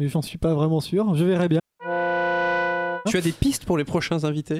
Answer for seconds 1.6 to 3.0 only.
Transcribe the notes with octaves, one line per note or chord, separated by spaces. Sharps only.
F3 B4